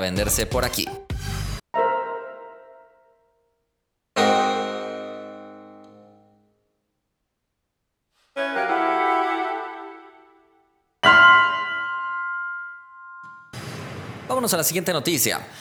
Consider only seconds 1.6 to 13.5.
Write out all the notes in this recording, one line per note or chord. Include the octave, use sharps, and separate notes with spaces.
A#4 C5 E5 A#5
G#2 C4 D#4 F#4 A#4 D#6
C#4 E4 B4 C#5
F#3 G4 A#4 F5 G5 F#6
E4 F#4 G4 A4 F#5
C6 F6 B6 F#7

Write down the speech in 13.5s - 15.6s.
Vámonos a la siguiente noticia.